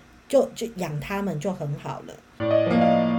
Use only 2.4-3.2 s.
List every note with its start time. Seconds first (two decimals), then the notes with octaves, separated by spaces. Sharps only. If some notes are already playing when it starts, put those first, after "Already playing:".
Already playing: A2 C#5 D5
2.51 D#5
2.66 F3 A#3
2.81 F5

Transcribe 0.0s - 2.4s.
就就养他们就很好了。